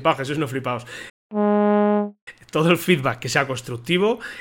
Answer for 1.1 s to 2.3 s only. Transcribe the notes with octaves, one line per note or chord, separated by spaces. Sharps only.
G#3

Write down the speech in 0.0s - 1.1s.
Jesús no flipados.